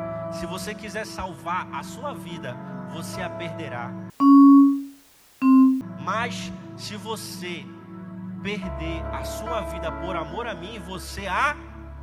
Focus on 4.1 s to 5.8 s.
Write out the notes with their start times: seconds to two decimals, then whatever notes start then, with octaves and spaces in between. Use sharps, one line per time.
4.20 C#4
5.42 C4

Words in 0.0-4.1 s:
se você quiser salvar a sua vida, você a perderá.